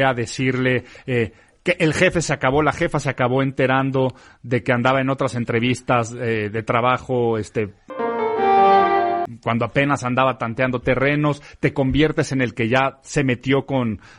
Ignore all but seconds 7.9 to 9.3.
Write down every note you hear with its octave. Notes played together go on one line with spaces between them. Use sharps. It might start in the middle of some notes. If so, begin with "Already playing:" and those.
Already playing: D4 C5
A#3
A4
A#3 G4
G3
F4
F4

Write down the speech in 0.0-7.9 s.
a decirle eh, que el jefe se acabó, la jefa se acabó enterando de que andaba en otras entrevistas eh, de trabajo, este,